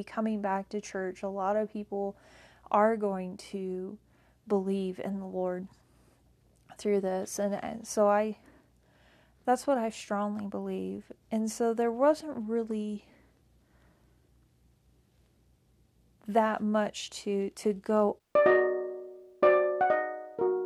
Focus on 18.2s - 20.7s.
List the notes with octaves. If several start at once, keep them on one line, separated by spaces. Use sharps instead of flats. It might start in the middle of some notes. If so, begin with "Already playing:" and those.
D5
F#4 A#4 D#5
F#4 C5 D5
F#5
D#5
F#4 A#4